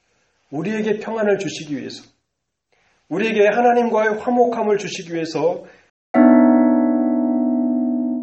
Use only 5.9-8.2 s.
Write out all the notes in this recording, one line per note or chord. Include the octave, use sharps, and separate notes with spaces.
B3 D4 D#4 C#5 E5 F#5